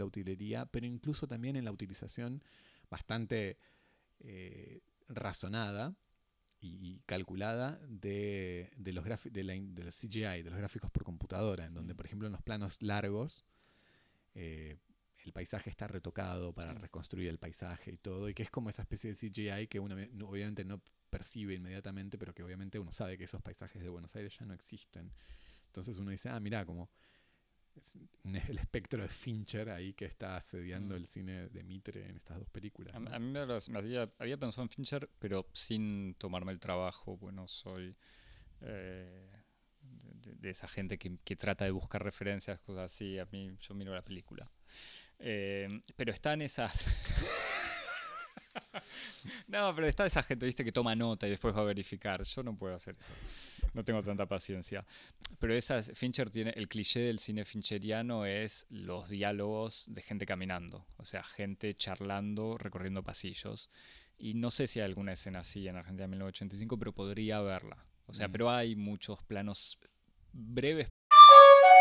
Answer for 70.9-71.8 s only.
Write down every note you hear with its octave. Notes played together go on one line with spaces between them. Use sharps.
D6
C#5
F#5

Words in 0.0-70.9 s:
utilería, pero incluso también en la utilización bastante eh, razonada y, calculada de, de los de la del CGI, de los gráficos por computadora, en donde, Mm. por ejemplo, en los planos largos, eh, el paisaje está retocado para Sí. reconstruir el paisaje y todo, y que es como esa especie de CGI que uno obviamente no percibe inmediatamente, pero que obviamente uno sabe que esos paisajes de Buenos Aires ya no existen. Entonces uno dice, ah, mira, como es el espectro de Fincher ahí que está asediando Mm. el cine de Mitre en estas dos películas. A, ¿no? a mí me, los- me hacía- había pensado en Fincher, pero sin tomarme el trabajo, bueno, soy eh, de esa gente que, que trata de buscar referencias, cosas así, a mí yo miro la película. Eh, pero están esas... no, pero está esa gente, viste, que toma nota y después va a verificar. Yo no puedo hacer eso. No tengo tanta paciencia. Pero esas, Fincher tiene, el cliché del cine fincheriano es los diálogos de gente caminando, o sea, gente charlando, recorriendo pasillos. Y no sé si hay alguna escena así en Argentina en 1985, pero podría haberla. O sea, Mm. pero hay muchos planos, breves